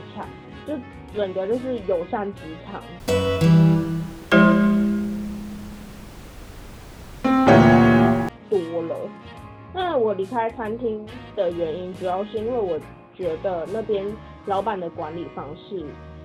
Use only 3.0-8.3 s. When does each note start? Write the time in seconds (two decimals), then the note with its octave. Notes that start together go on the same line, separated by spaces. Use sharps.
3.08 F#2 B4 E5
3.41 E3 G3
4.32 F3 G#3 E4 G4 C5 C6
7.24 C4
7.46 D2 A#2 E3 G4 C#5 F#5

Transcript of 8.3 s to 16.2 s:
多了。那我离开餐厅的原因，主要是因为我觉得那边老板的管理方式